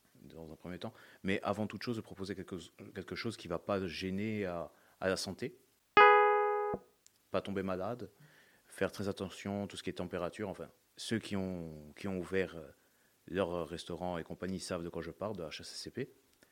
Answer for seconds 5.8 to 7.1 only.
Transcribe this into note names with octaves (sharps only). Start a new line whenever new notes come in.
G#4 B4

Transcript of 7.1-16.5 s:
pas tomber malade, faire très attention, tout ce qui est température, enfin, ceux qui ont, ouvert euh, leur restaurant et compagnie savent de quoi je parle, de HACCP.